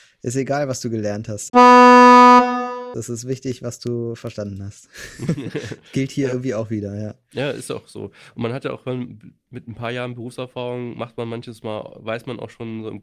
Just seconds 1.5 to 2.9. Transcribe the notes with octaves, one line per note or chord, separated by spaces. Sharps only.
B3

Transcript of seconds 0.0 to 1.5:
ist egal, was du gelernt hast.